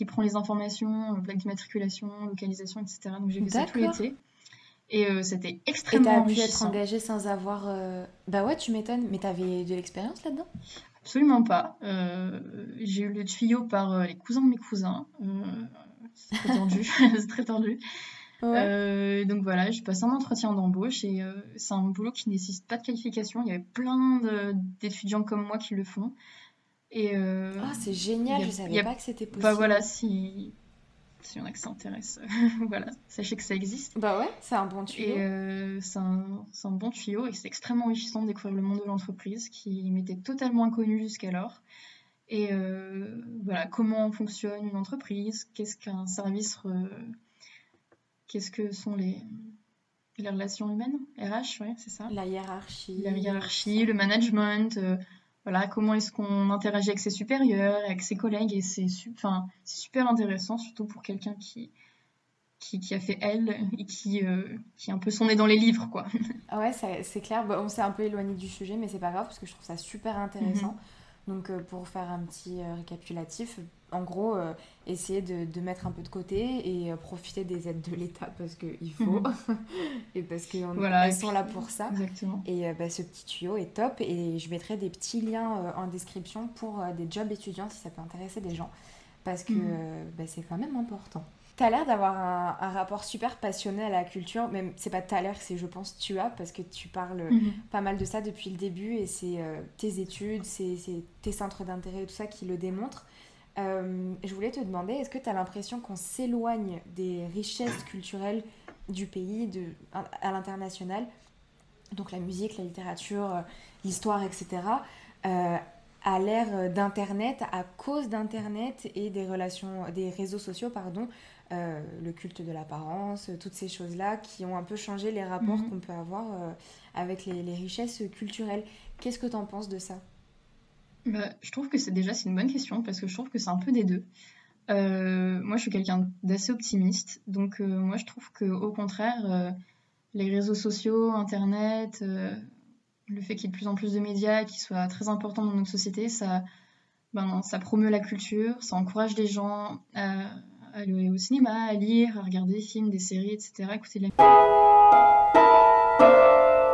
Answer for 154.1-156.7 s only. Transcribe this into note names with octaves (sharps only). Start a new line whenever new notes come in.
G#4 B4 E5 G#5
F5
A#4 E5 A5 B5
D4 C5 E5 F5